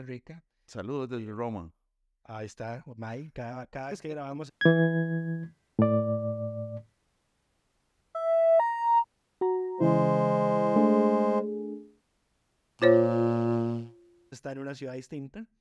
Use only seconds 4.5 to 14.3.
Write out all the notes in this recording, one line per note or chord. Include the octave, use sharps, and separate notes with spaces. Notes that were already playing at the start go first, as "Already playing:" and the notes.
E3 G#6
A2 D5
E5
A#5
F#4 A#5
C#3 E3 G#3 E4 C5
A3 D4 G#4
A#2 F4 C5 C#5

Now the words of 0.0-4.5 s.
Rica. Saludos desde Roma. Ahí está, May, cada, cada vez que grabamos